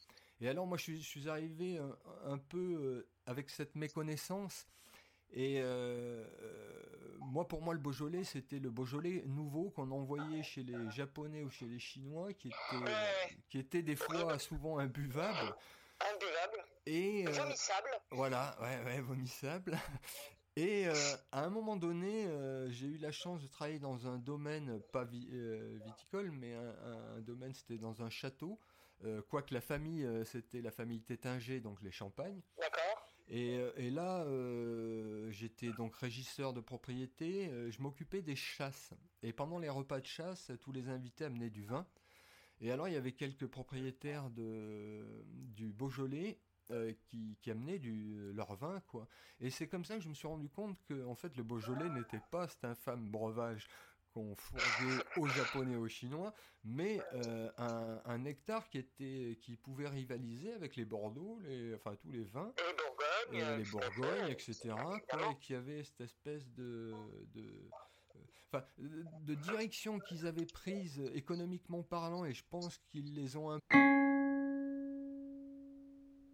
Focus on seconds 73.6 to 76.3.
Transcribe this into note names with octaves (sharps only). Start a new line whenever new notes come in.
C#4 B6 C7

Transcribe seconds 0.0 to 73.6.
et, alors moi je suis, je suis arrivé un, un peu avec cette méconnaissance et euh, moi, pour moi, le Beaujolais, c'était le Beaujolais nouveau qu'on envoyait chez les Japonais ou chez les Chinois, qui était, qui était des fois souvent imbuvable. Imbuvable. Et euh, vomissable. Voilà, ouais, ouais, vomissable. Et euh, à un moment donné, j'ai eu la chance de travailler dans un domaine pas viticole, mais un, un domaine, c'était dans un château. quoique la famille, c'était la famille Tétinger, donc les Champagnes. Euh, et, là, euh, j'étais donc régisseur de propriété, euh, je m'occupais des chasses. Et pendant les repas de chasse, tous les invités amenaient du vin. Et alors, il y avait quelques propriétaires de, du Beaujolais qui, amenaient du, leur vin, quoi. Et c'est comme ça que je me suis rendu compte que, en fait, le Beaujolais n'était pas cet infâme breuvage qu'on fourguait aux Japonais et aux Chinois, mais un, un, nectar qui, était, qui pouvait rivaliser avec les Bordeaux, les, enfin tous les vins. Les Bourgognes, etc. Quoi, et avait cette espèce de, de enfin, de direction qu'ils avaient prise économiquement parlant, et je pense qu'ils les ont un